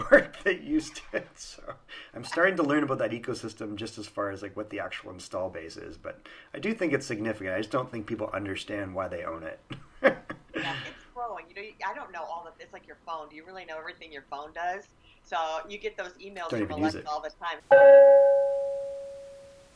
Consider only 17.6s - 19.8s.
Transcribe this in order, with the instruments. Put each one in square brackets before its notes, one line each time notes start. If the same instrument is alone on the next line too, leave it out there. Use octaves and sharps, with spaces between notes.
[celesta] C#5 G#5